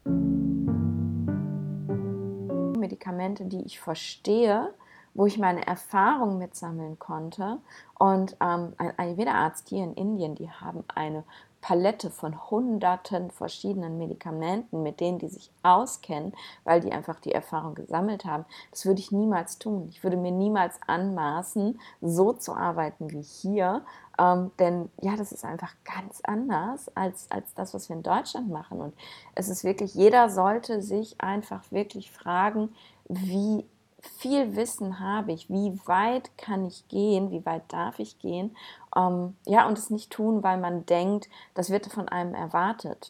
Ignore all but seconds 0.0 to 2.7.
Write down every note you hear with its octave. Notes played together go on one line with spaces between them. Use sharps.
D2 D3 F3 A3 C#4
G2 E3 A#3
D3 G3 D4
A2 G3 D4 G4
F3 C#4 F4 C#5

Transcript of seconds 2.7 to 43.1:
Medikamente, die ich verstehe, wo ich meine Erfahrungen mitsammeln konnte. Und ähm, ein Ayurveda-Arzt hier in Indien, die haben eine Palette von hunderten verschiedenen Medikamenten, mit denen die sich auskennen, weil die einfach die Erfahrung gesammelt haben. Das würde ich niemals tun. Ich würde mir niemals anmaßen, so zu arbeiten wie hier, ähm, denn ja, das ist einfach ganz anders als, als das, was wir in Deutschland machen. Und es ist wirklich, jeder sollte sich einfach wirklich fragen, wie viel Wissen habe ich, wie weit kann ich gehen, wie weit darf ich gehen, ähm, ja, und es nicht tun, weil man denkt, das wird von einem erwartet,